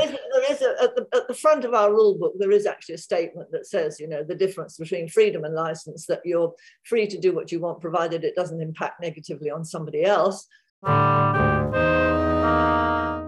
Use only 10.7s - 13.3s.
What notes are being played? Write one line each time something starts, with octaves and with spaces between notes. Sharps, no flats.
A2 D3 G3
D2 G#2 G4
E2 D#4 C5
A#3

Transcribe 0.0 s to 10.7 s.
There is, there is a, at, the, at, the, front of our rule book, there is actually a statement that says, you know, the difference between freedom and license, that you're free to do what you want, provided it doesn't impact negatively on somebody else.